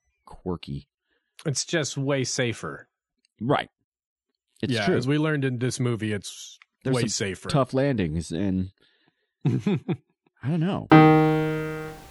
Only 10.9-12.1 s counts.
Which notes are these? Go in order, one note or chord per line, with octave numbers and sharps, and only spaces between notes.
D#3